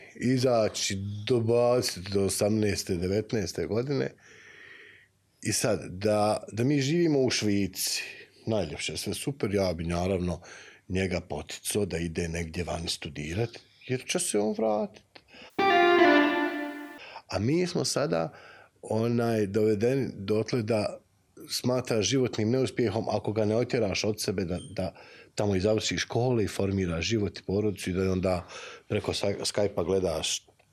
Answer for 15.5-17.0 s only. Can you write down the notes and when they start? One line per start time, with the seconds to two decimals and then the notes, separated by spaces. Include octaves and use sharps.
15.59 G4
15.70 F4
15.99 E4
16.05 D4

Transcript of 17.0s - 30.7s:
A mi smo sada onaj dovedeni dotle da smatra životnim neuspjehom ako ga ne otjeraš od sebe da, da tamo i završi škole i formira život i porodicu i da onda preko Sky- Skype-a gledaš